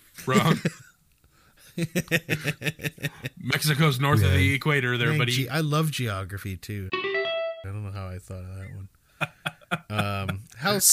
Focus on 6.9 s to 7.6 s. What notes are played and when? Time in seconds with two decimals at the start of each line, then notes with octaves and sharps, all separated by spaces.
6.93 F#4
7.04 G4
7.14 E5
7.25 E5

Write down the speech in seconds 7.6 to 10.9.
I don't know how I thought of that one. um, how